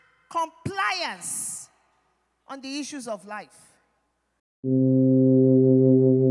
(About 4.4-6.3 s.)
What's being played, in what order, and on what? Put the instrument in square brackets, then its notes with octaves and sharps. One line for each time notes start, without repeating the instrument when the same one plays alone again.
[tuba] C3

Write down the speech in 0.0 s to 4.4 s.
compliance on the issues of life.